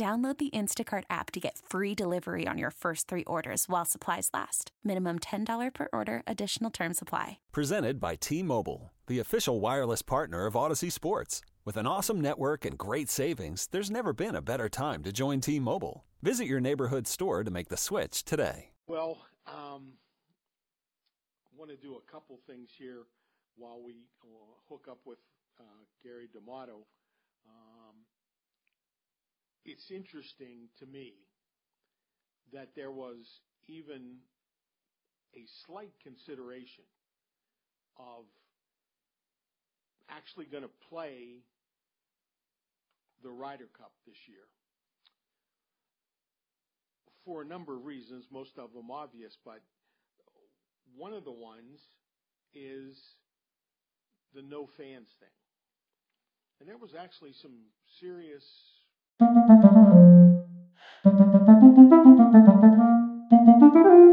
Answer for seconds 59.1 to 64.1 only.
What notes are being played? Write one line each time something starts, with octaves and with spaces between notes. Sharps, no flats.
A#3
A#3
A3
G3
A3
G3
F3
G3
G3
G3
A3
C4
C4
E4
C4
A#3
A3
G3
A3
A#3
A#3
A#3
D4
E4
G4
F4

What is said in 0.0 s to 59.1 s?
Download the Instacart app to get free delivery on your first three orders while supplies last. Minimum $10 per order, additional term supply. Presented by T Mobile, the official wireless partner of Audacy Sports. With an awesome network and great savings, there's never been a better time to join T Mobile. Visit your neighborhood store to make the switch today. Well, um, I want to do a couple things here while we uh, hook up with uh, Gary D'Amato. Um, it's interesting to me that there was even a slight consideration of actually going to play the Ryder Cup this year for a number of reasons, most of them obvious, but one of the ones is the no fans thing. And there was actually some serious